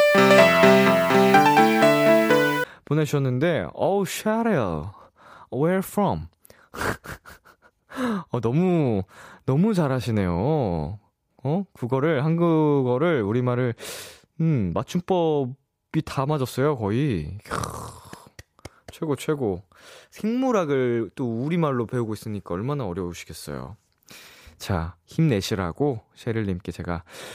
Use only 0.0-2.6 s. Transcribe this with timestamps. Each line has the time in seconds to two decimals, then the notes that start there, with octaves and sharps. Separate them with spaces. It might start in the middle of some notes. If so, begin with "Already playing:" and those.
Already playing: D5
0.14 C3 G3
0.31 D5
0.38 F2 E5
0.63 C3 G3
0.86 F2
1.10 C3 G3
1.34 D3 G5
1.46 A5
1.57 A3 E4 G5
1.82 D3 E5
2.06 A3 E4
2.29 D3 B4